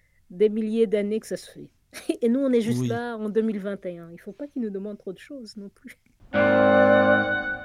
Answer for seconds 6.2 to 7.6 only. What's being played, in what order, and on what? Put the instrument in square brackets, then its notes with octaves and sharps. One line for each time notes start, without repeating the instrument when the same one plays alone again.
[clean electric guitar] G#2 A#3 [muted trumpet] C4 [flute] D5 [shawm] F#5